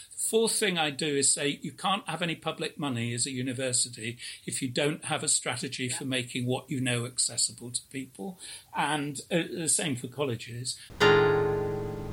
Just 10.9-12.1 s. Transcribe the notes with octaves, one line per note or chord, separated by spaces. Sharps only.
A2 D#3 G#3 D4 F4 A#5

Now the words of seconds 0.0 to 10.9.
The fourth thing I do is say you can't have any public money as a university if you don't have a strategy for making what you know accessible to people. And uh, the same for colleges.